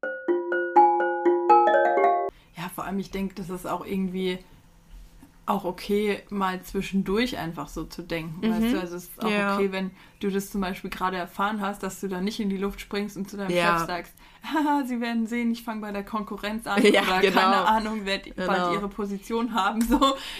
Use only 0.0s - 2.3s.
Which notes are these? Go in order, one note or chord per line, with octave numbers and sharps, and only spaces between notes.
C5
F4
C5
F4 G#5
C5
F4
A#4 G#5
D#5
C#5
F5
G4
F5